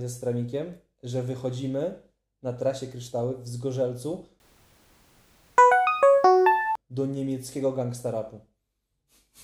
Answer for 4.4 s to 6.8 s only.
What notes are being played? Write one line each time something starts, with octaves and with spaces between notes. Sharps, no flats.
B4
F#5
D#6
C#5
F#4
A5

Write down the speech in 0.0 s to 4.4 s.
i ze Stramikiem, że wychodzimy na trasie kryształy w Zgorzelcu